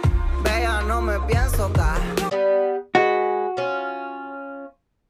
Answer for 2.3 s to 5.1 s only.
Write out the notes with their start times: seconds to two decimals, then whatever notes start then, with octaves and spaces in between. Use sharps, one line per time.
2.31 G3 B3
2.95 G#3 F#4 B4
3.57 C#4 F4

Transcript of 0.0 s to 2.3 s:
vea, no me pienso caer,